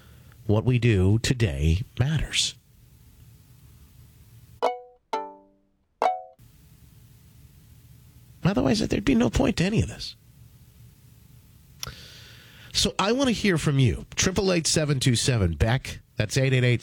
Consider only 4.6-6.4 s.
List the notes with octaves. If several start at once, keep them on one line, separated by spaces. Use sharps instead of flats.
B4 D#5 F#5
G3 D4 A4
C5 E5 F#5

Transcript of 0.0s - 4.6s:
what we do today matters.